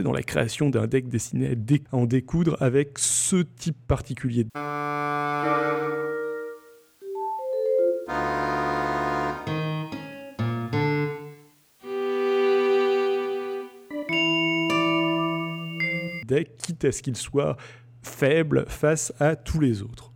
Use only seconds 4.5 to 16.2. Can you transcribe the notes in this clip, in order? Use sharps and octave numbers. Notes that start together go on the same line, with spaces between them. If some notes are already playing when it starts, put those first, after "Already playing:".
D3
D#4 A#4 D5 D6
G4
A5
C5
A4
C5
F4
D2 B3 D#4 F4
D#3
C#4
A#2
D3
B3 G4
D4 D5 B5
E3 E4 C#7 F7
D5
F3 C7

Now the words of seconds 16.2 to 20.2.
deck, quitte à ce qu'il soit faible face à tous les autres.